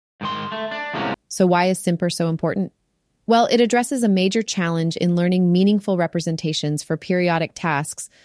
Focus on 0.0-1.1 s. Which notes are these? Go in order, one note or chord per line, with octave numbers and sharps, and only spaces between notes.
G#2 D#3 C6
A3
D4
E2 A2 C3 G#3 A#3 C#4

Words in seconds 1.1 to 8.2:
So, why is SimPer so important? Well, it addresses a major challenge in learning meaningful representations for periodic tasks